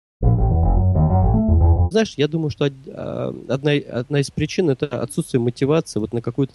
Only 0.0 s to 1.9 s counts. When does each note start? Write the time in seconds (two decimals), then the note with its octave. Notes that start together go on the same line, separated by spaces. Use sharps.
0.22 A#1
0.38 A1
0.51 E2
0.63 F1
0.76 F#2
0.95 D#2
1.10 F#2
1.22 A1
1.34 A3
1.48 E2
1.61 E2
1.76 F2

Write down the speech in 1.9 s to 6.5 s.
знаешь, я думаю, что одна, одна из причин это отсутствие мотивации вот на какую-то